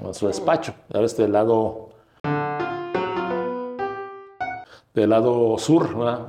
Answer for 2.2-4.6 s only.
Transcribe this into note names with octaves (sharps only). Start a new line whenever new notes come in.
D3
F4
F#3
F4
B3
G4
F#5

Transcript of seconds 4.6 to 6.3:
del lado sur ¿verdad?